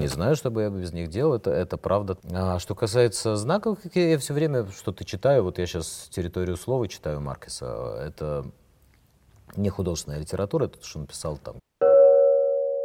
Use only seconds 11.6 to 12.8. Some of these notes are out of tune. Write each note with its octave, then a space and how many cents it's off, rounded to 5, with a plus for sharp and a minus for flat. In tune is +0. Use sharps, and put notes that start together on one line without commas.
A#4 +40 C#5 +0 F#5 +0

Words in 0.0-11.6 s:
не знаю, что бы я без них делал, это, это правда. А что касается знаков, я все время что-то читаю, вот я сейчас «Территорию слова» читаю Маркеса, это не художественная литература, это то, что он писал там